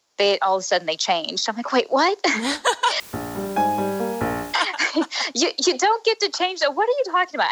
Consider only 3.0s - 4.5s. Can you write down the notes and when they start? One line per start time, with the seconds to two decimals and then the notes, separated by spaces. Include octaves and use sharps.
3.13 A#1
3.35 G3
3.56 G#2 G#5
3.78 G3
4.00 A#3
4.21 A#1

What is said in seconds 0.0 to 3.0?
they all of a sudden they changed. I'm like, wait, what?